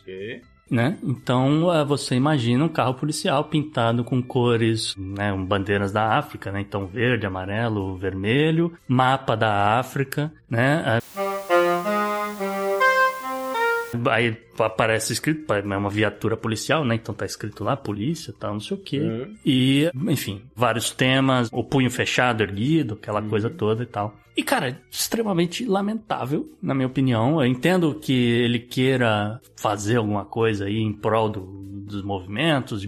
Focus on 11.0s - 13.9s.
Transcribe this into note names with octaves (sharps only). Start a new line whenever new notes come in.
G3
F3
G#3
G3
C5
C4
A#4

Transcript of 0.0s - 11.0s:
Ok. Né? Então você imagina um carro policial pintado com cores, né, bandeiras da África, né? Então verde, amarelo, vermelho, mapa da África, né?